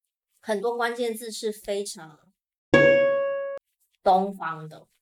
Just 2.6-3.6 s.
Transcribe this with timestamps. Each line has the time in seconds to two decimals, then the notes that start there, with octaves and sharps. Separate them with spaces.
2.74 C#5